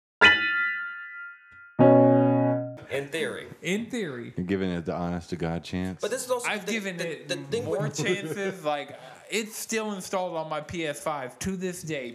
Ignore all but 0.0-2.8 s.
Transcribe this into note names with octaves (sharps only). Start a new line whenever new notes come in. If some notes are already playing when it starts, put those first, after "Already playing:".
F6 A6 B6 D#7 F#7
B2 C#4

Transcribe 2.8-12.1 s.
In theory. In theory, You're giving it the honest to God chance. But this is also I've the, given the, it the thing more with, chances. Like it's still installed on my PS5 to this day.